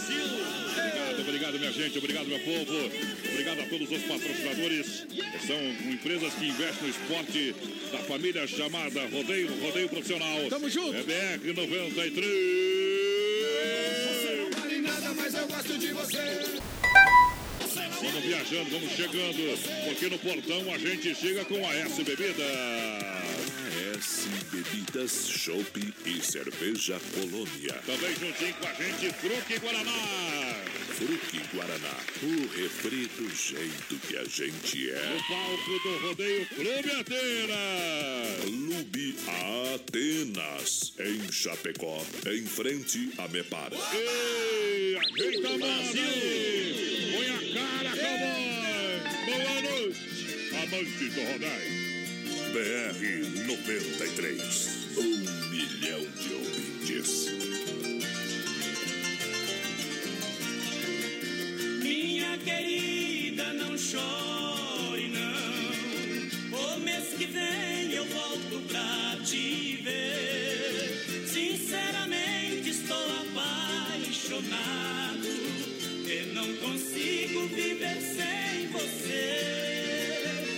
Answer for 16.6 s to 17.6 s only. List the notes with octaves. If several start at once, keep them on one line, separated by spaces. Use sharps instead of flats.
B5
G5
B5